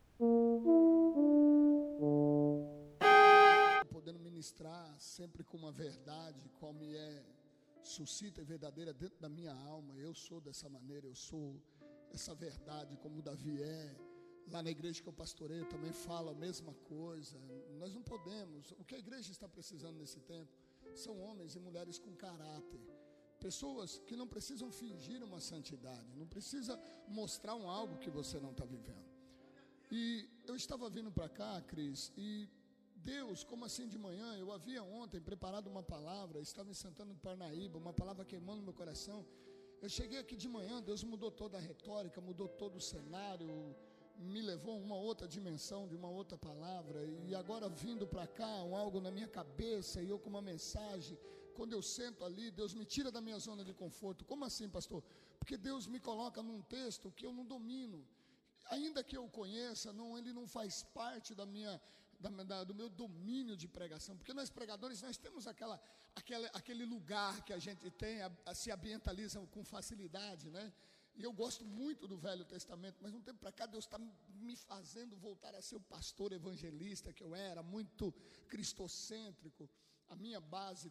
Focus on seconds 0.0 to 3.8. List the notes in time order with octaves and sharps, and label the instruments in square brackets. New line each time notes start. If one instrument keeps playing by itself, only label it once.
[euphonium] A#3
E4
D4
D3
[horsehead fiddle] G#4 G5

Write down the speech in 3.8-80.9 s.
podendo ministrar sempre com uma verdade, qual me é suscita e verdadeira dentro da minha alma. Eu sou dessa maneira, eu sou essa verdade como Davi é. Lá na igreja que eu pastoreio também falo a mesma coisa. Nós não podemos. O que a igreja está precisando nesse tempo são homens e mulheres com caráter. Pessoas que não precisam fingir uma santidade, não precisa mostrar um algo que você não está vivendo. E eu estava vindo para cá, Cris, e Deus, como assim de manhã? Eu havia ontem preparado uma palavra, estava em Santana do Parnaíba, uma palavra queimando no meu coração. Eu cheguei aqui de manhã, Deus mudou toda a retórica, mudou todo o cenário, me levou a uma outra dimensão de uma outra palavra. E agora vindo para cá, um algo na minha cabeça e eu com uma mensagem. Quando eu sento ali, Deus me tira da minha zona de conforto. Como assim, pastor? Porque Deus me coloca num texto que eu não domino ainda que eu conheça, não, ele não faz parte da minha, da, da, do meu domínio de pregação, porque nós pregadores nós temos aquela, aquela, aquele lugar que a gente tem, a, a, se ambientaliza com facilidade, né? E eu gosto muito do Velho Testamento, mas um tempo para cá Deus está me fazendo voltar a ser o pastor evangelista que eu era, muito cristocêntrico. A minha base